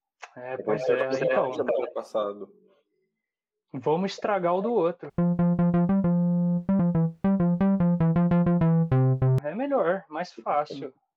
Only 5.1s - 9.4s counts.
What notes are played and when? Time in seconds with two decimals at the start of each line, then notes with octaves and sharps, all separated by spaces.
5.18 F3
5.39 F3
5.59 F3
5.74 F3
5.89 G3
6.04 F3
6.69 G3
6.79 F3
6.95 E3
7.24 G3
7.40 F3
7.61 G3
7.80 F3
8.00 E3
8.16 F3
8.31 F3
8.46 F3
8.61 E3
8.92 C3
9.22 C3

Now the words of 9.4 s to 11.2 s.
É melhor, mais fácil.